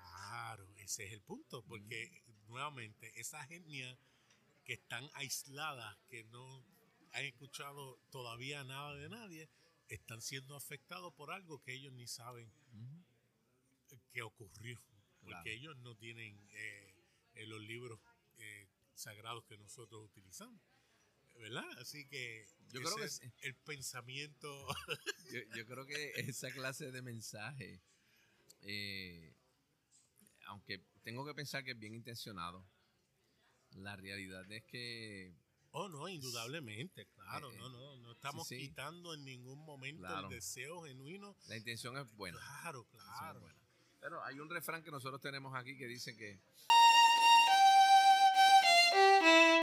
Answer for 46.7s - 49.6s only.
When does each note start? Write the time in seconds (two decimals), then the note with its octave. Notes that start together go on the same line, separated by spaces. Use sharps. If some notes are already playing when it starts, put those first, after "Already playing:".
Already playing: A#5
47.20 A#5
47.49 G5
48.36 G5
48.65 F5
48.94 G4
49.23 E4